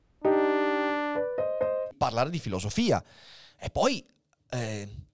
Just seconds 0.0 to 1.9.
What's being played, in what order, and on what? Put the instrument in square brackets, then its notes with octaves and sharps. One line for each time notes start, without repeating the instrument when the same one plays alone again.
[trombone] D4 [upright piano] D#4 G4
[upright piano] B4 D5
C5 D#5
C5 D#5